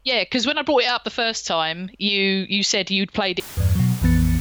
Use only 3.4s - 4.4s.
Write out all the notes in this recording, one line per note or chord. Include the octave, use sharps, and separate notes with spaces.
E2 G2
B2 F#3
A#1 F2 E3 B3 A6 C#7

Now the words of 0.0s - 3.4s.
Yeah, because when I brought it up the first time, you you said you'd played